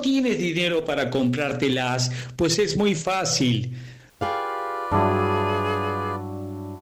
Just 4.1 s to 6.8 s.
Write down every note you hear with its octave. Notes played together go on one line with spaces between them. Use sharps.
F4 G4 G#4 B4 D5 F5
G2 F#3 D4 E4 F#4 G#4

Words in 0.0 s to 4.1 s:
tienes dinero para comprártelas, pues es muy fácil.